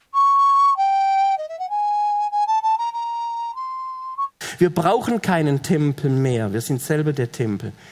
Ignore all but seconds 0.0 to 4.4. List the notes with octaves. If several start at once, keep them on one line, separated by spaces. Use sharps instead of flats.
C#6
G5
D#5
E5
F#5
G#5
G#5
A5
A5
A#5
A#5
C6
C#6